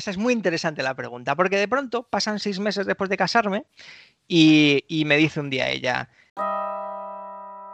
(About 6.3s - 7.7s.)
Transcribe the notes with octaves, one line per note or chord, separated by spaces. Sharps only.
G3 D#5 E5